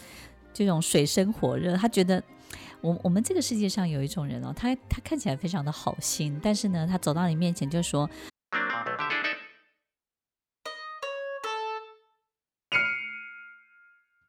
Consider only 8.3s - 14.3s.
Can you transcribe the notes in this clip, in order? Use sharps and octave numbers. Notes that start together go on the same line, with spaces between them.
F#3 A#3 C4 D4
A#2 C4
B1 A3
D3 G4 E5
D4 E4 G#4 A4
D#4 A4 D5 E5
D#5
C#5
A4
F6 C7 C#7 D#7 F7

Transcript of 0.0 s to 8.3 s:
这种水深火热。他觉得，我我们这个世界上有一种人哦，他他看起来非常的好心，但是呢，他走到你面前就说，